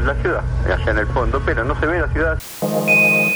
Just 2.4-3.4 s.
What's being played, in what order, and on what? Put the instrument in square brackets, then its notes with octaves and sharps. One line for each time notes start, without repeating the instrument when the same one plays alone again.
[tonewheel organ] D#3 F3 G#3
[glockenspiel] D#7